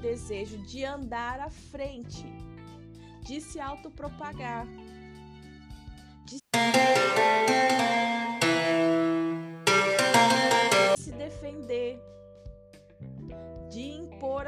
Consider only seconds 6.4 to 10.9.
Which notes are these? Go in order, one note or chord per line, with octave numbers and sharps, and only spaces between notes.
A#3
C4
G3
A3
C4
C4
A#3
E3
G3
C4
A#3
C4
A#3
G3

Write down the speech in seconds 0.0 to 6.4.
desejo de andar à frente, de se autopropagar, de